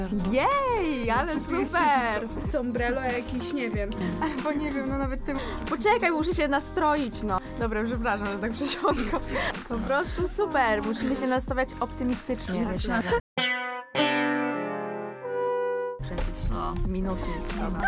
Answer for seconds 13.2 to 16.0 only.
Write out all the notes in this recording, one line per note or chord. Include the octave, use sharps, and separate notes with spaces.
B3
C3 B3 D4
F3 G#3
F#2 G4 B4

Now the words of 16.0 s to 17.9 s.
O. minutnik. Dobra.